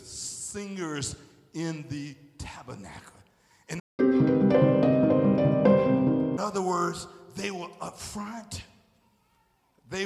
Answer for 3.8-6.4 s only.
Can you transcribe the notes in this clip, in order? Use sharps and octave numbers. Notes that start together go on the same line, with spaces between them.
C4 G4
D#3
B4
G3
D5
C5
D#3
C4 D#5
D#3
C5
G3
D5
D#3
G3 C5
C3
D#3